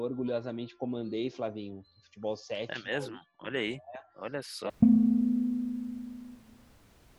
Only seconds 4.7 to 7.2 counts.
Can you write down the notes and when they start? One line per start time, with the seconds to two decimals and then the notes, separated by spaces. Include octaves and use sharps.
4.82 A3 B3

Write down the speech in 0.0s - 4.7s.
orgulhosamente comandei, Flavinho, futebol 7. É mesmo? Olha aí. Olha só.